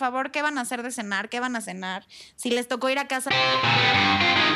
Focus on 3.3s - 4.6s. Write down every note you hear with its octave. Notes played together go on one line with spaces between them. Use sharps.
G4 C5
A#2 D3
G3 B3
G2
C4 F4
D#3 G#3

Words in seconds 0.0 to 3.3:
favor qué van a hacer de cenar, qué van a cenar, si les tocó ir a casa